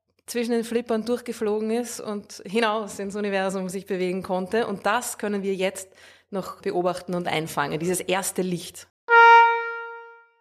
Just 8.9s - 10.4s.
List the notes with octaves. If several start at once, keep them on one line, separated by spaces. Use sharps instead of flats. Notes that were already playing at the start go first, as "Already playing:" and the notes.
A#4